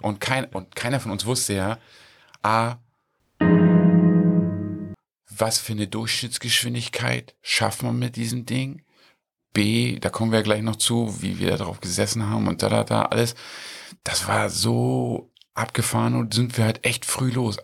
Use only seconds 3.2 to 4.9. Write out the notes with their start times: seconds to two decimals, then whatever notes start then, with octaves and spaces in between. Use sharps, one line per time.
3.41 G2 E3 F3 G#3 D#4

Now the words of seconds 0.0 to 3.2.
Und, kein, und keiner von uns wusste ja, A,